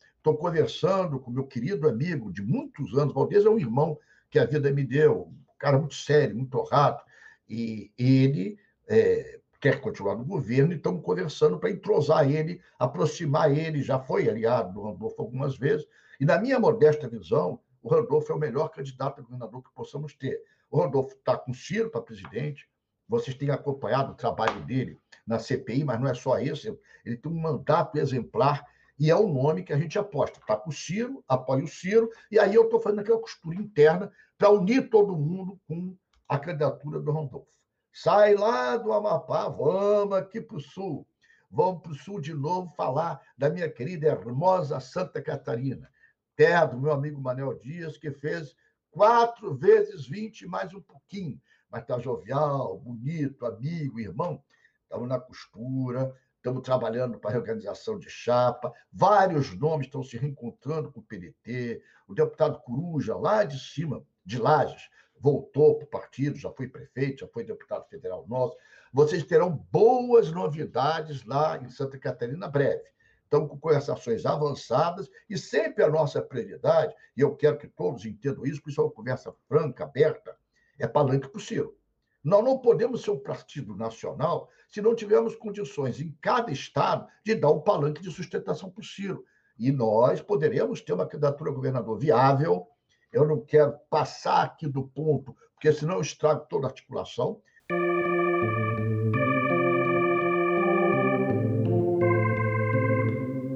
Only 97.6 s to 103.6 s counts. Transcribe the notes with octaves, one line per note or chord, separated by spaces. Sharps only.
F3 D5
F3
A2
A2
C3 D5
F3
F3
F3
G3
C3
A2
F3
A2 C5
A2
C3
C3